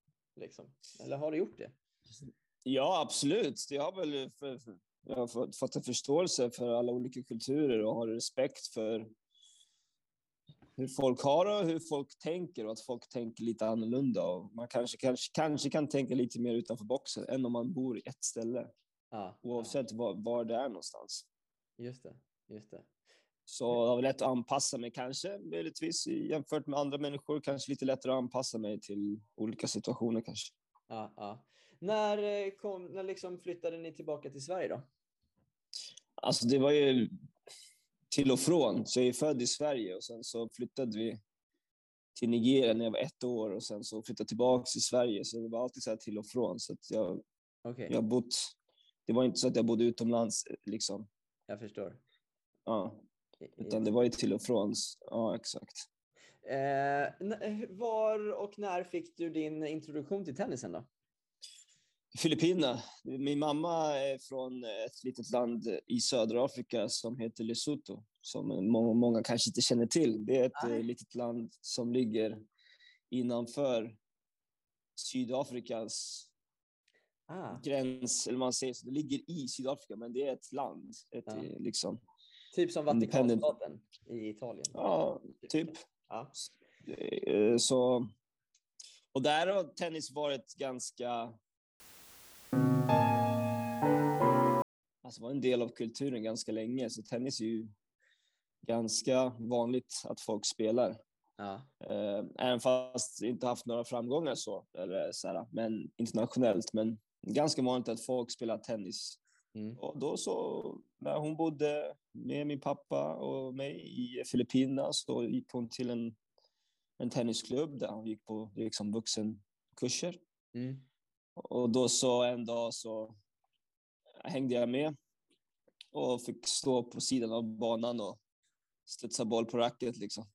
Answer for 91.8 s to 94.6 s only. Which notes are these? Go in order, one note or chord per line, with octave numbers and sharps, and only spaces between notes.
B2 D3 C4
A2 A#3 D#5 G#5 A5
D3 D4 B4 G5 A#5
C3 A#3 F4 C#5 B5